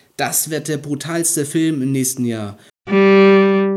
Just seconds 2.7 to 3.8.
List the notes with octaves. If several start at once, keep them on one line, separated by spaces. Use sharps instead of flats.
G3